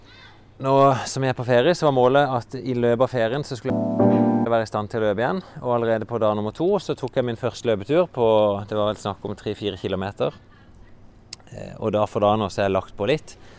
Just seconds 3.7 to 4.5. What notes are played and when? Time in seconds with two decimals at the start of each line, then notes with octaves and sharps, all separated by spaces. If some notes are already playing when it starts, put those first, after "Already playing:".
Already playing: A2 F#3 B3 D4 E5
3.99 A#2 G3 B3 D4